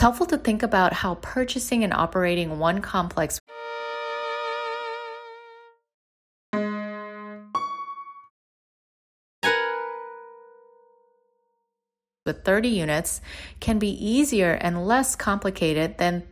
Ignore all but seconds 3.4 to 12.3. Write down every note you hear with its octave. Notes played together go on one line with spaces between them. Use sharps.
A#4 D5 D#6
G#3
C#6
A#4 B4 F#5 G#5 A#5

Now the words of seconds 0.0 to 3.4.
helpful to think about how purchasing and operating one complex